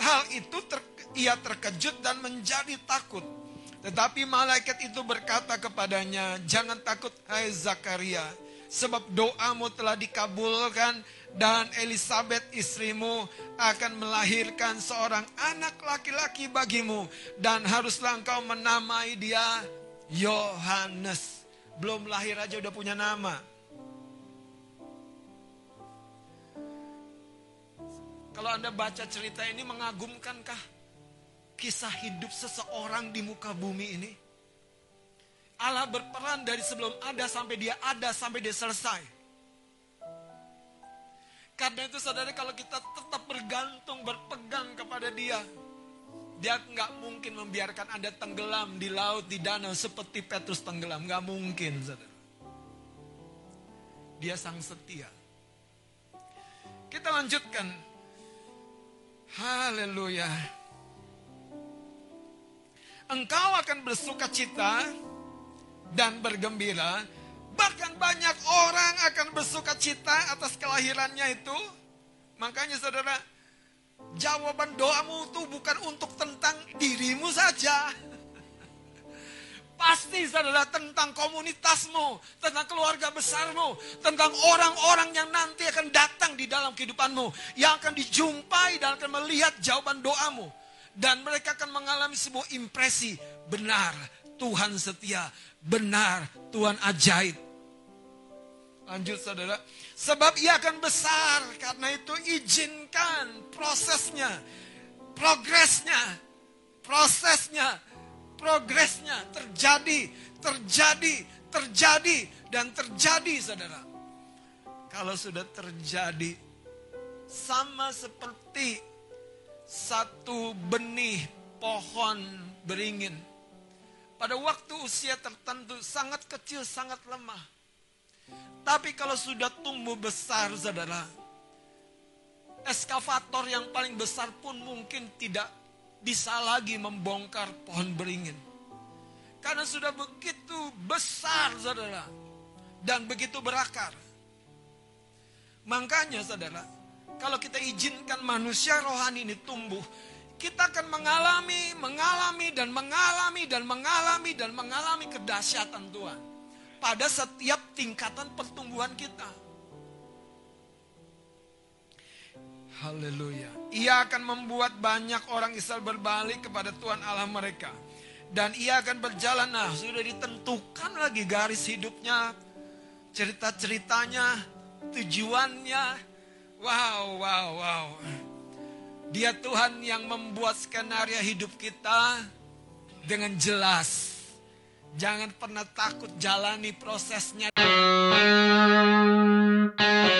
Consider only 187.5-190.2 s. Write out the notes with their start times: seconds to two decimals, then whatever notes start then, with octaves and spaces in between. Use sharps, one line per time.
187.58 G#3
187.63 F#3
188.11 G#3
189.80 G#3
190.04 F#3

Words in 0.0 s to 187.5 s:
hal itu ter, ia terkejut dan menjadi takut. Tetapi malaikat itu berkata kepadanya, "Jangan takut, hai Zakaria, sebab doamu telah dikabulkan dan Elizabeth istrimu akan melahirkan seorang anak laki-laki bagimu dan haruslah engkau menamai dia Yohanes." Belum lahir aja udah punya nama. Kalau Anda baca cerita ini mengagumkankah kisah hidup seseorang di muka bumi ini? Allah berperan dari sebelum ada sampai dia ada sampai dia selesai. Karena itu saudara kalau kita tetap bergantung, berpegang kepada dia. Dia nggak mungkin membiarkan Anda tenggelam di laut, di danau seperti Petrus tenggelam. Nggak mungkin saudara. Dia sang setia. Kita lanjutkan Haleluya. Engkau akan bersuka cita dan bergembira Bahkan banyak orang akan bersuka cita atas kelahirannya itu. Makanya saudara, jawaban doamu itu bukan untuk tentang dirimu saja. Pasti saudara tentang komunitasmu, tentang keluarga besarmu, tentang orang-orang yang nanti akan datang di dalam kehidupanmu. Yang akan dijumpai dan akan melihat jawaban doamu. Dan mereka akan mengalami sebuah impresi. Benar, Tuhan setia. Benar, Tuhan ajaib. Lanjut saudara. Sebab ia akan besar. Karena itu izinkan prosesnya. Progresnya. Prosesnya progresnya terjadi, terjadi, terjadi, dan terjadi saudara. Kalau sudah terjadi, sama seperti satu benih pohon beringin. Pada waktu usia tertentu sangat kecil, sangat lemah. Tapi kalau sudah tumbuh besar, saudara, eskavator yang paling besar pun mungkin tidak bisa lagi membongkar pohon beringin. Karena sudah begitu besar saudara. Dan begitu berakar. Makanya saudara, kalau kita izinkan manusia rohani ini tumbuh, kita akan mengalami, mengalami, dan mengalami, dan mengalami, dan mengalami kedahsyatan Tuhan. Pada setiap tingkatan pertumbuhan kita. Haleluya. Ia akan membuat banyak orang Israel berbalik kepada Tuhan Allah mereka. Dan ia akan berjalan, nah sudah ditentukan lagi garis hidupnya, cerita-ceritanya, tujuannya. Wow, wow, wow. Dia Tuhan yang membuat skenario hidup kita dengan jelas. Jangan pernah takut jalani prosesnya